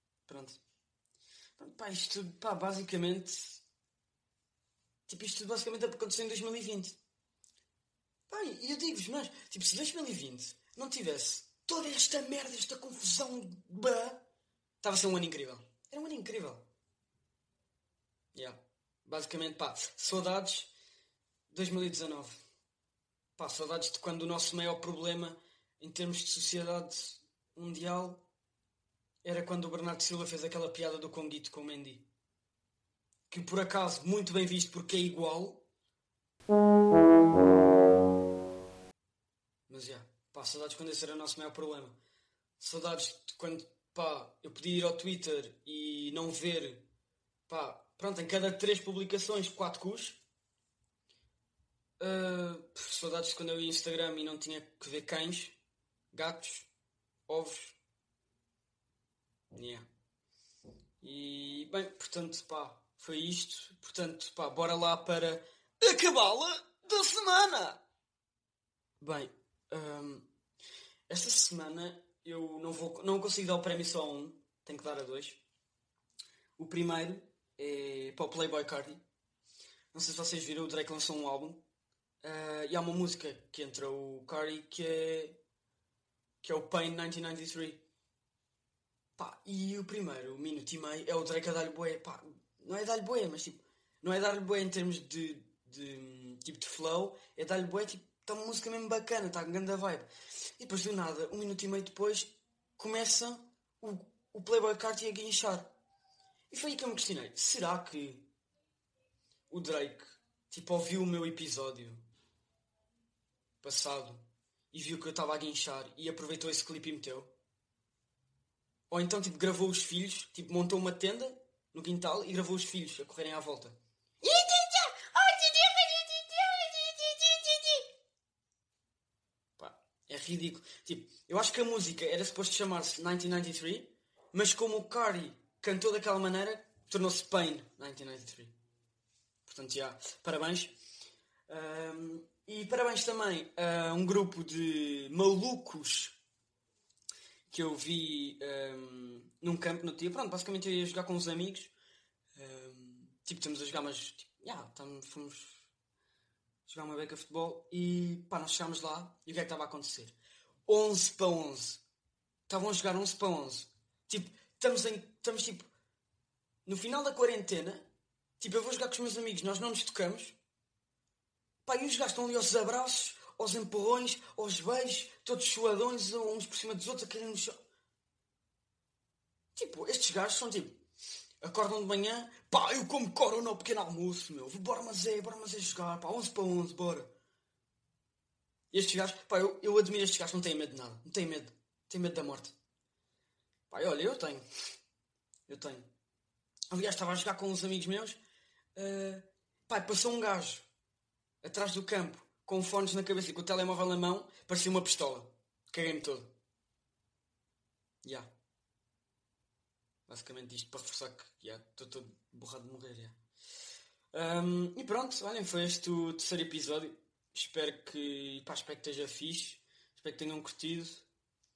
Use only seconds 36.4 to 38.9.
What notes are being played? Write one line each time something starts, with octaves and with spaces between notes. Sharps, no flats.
G#3
E3
F#2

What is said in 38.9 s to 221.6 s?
Mas já, yeah, pá, saudades quando esse era o nosso maior problema. Saudades de quando, pá, eu podia ir ao Twitter e não ver, pá, pronto, em cada três publicações, quatro cus. Uh, saudades de quando eu ia Instagram e não tinha que ver cães, gatos, ovos. Yeah. E, bem, portanto, pá, foi isto. Portanto, pá, bora lá para a cabala da semana! Bem, um, esta semana eu não, vou, não consigo dar o prémio só a um, tenho que dar a dois. O primeiro é para o Playboy Cardi. Não sei se vocês viram, o Drake lançou um álbum. Uh, e há uma música que entra o Cardi que é, que é o Pain 1993. Pá, e o primeiro, o minuto e meio, é o Drake a dar-lhe bué, pá, não é dar-lhe bué, mas tipo, não é dar-lhe bué em termos de, de, tipo, de flow, é dar-lhe bué, tipo, está uma música mesmo bacana, está com grande vibe. E depois do nada, um minuto e meio depois, começa o, o Playboy Carti a guinchar. E foi aí que eu me questionei, será que o Drake, tipo, ouviu o meu episódio passado e viu que eu estava a guinchar e aproveitou esse clipe e meteu? Ou então, tipo, gravou os filhos, tipo, montou uma tenda no quintal e gravou os filhos a correrem à volta. É ridículo. Tipo, eu acho que a música era suposto chamar-se 1993, mas como o Cardi cantou daquela maneira, tornou-se Pain 1993. Portanto, já, parabéns. Um, e parabéns também a um grupo de malucos que eu vi um, num campo no dia. Pronto, basicamente eu ia jogar com uns amigos. Um, tipo, estamos a jogar, mas tipo, yeah, fomos jogar uma beca de futebol e pá, nós chegámos lá e o que é que estava a acontecer? 11 para 11. Estavam a jogar 11 para 11. Tipo, estamos em. Estamos tipo. No final da quarentena, tipo, eu vou jogar com os meus amigos, nós não nos tocamos. Pá, e os gajos estão ali aos abraços aos empurrões, aos beijos, todos suadões, uns por cima dos outros, a cair no chão. Tipo, estes gajos são tipo. Acordam de manhã, pá, eu como corona ao pequeno almoço, meu. Bora, mas é, bora, mas é jogar, pá, 11 para 11, bora. E estes gajos, pá, eu, eu admiro estes gajos, não têm medo de nada, não têm medo, têm medo da morte. Pá, olha, eu tenho. Eu tenho. Aliás, estava a jogar com uns amigos meus, uh, pá, passou um gajo atrás do campo com fones na cabeça e com o telemóvel na mão, parecia uma pistola. Caguei-me todo. Já. Yeah. Basicamente isto para reforçar que estou todo borrado de morrer. Um, e pronto, olhem, foi este o terceiro episódio. Espero que, pá, espero que esteja fixe. Espero que tenham curtido.